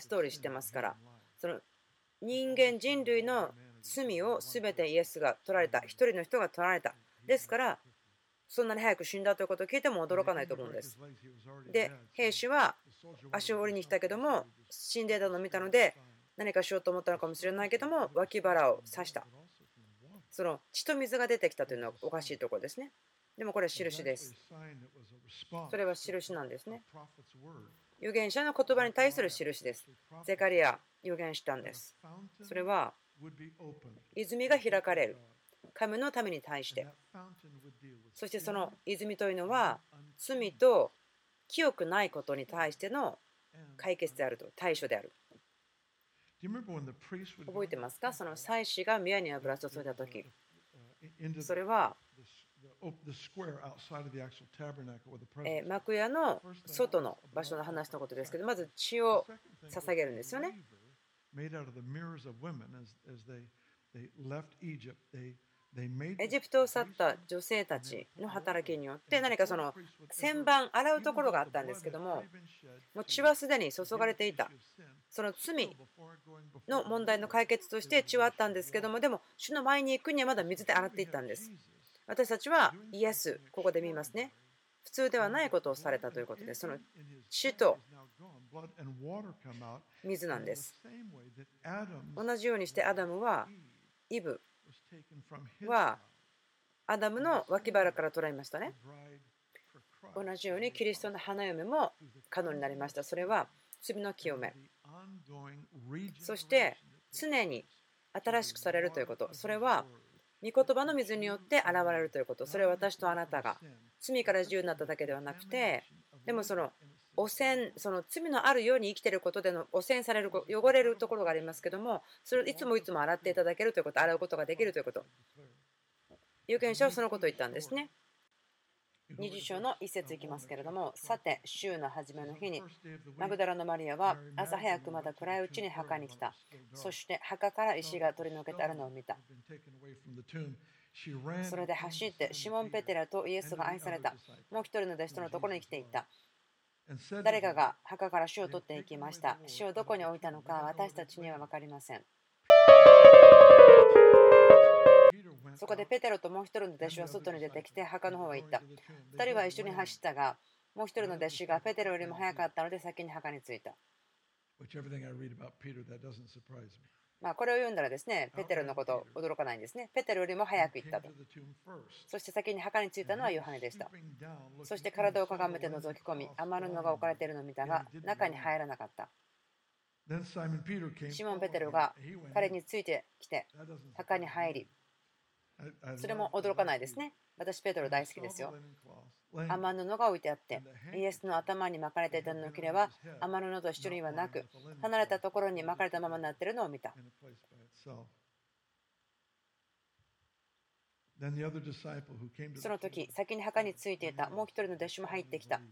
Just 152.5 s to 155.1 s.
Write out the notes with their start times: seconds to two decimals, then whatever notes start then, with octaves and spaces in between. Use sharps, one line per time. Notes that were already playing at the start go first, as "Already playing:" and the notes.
Already playing: D5 E5
152.68 C#5 D#5
152.86 C5 D5
153.05 C#5 D#5
153.13 C5 D5
153.23 C#5 D#5
153.32 C5 D5
153.41 C#5 D#5
153.50 C5 D5
153.58 B4 C#5
153.68 A#4 C5
153.77 A4 B4
153.95 G#4 A#4
154.13 A#4 C5
154.32 C5 D5
154.50 C#5 D#5
154.86 C5 D5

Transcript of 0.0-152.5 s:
ストーリー知ってますから。その人間人類の罪を全てイエスが取られた。一人の人が取られた。ですからそんなに早く死んだということを聞いても驚かないと思うんです。で、兵士は足を折りに来たけども、死んでいたのを見たので、何かしようと思ったのかもしれないけども、脇腹を刺した。その血と水が出てきたというのはおかしいところですね。でもこれは印です。それは印なんですね。預言者の言葉に対する印です。ゼカリア、預言したんです。それは、泉が開かれる。神のために対して。そしてその泉というのは、罪と清くないことに対しての解決であると、対処である。覚えてますか？その祭司が宮に油注いだ時それは幕屋の外の場所の話のことですけどまず血を捧げるんですよね。エジプトを去った女性たちの働きによって何かその旋盤洗うところがあったんですけどももう血はすでに注がれていた。その罪の問題の解決として血はあったんですけどもでも主の前に行くにはまだ水で洗っていったんです。私たちはイエスここで見ますね。普通ではないことをされたということでその血と水なんです。同じようにしてアダムはイブはアダムの脇腹から捉えましたね。同じようにキリストの花嫁も可能になりました。それは罪の清め。そして常に新しくされるということ。それは御言葉の水によって現れるということ。それは私とあなたが罪から自由になっただけではなくて、でもその汚染、その罪のあるように生きていることでの汚染される、汚れるところがありますけども、それをいつもいつも洗っていただけるということ、洗うことができるということ。有権者はそのことを言ったんですね。20章の一節いきますけれども、さて、週の初めの日に、マグダラのマリアは朝早くまだ暗いうちに墓に来た。そして墓から石が取り除けてあるのを見た。それで走って、シモン・ペテラとイエスが愛された、もう一人の弟子とのところに来ていた。誰かが墓から死を取っていきました。死をどこに置いたのか私たちには分かりません。